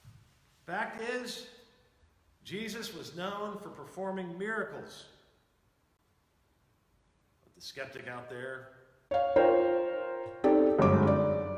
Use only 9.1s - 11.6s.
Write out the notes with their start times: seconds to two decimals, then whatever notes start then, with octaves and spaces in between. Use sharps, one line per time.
9.11 C#5 F5
9.36 F4 A#4 C5 C#5 G5
10.44 C4 D#4 G4 A4 D5
10.79 G1 F#2 G#3 D6
11.07 D5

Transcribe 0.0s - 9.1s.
fact is, Jesus was known for performing miracles. But the skeptic out there,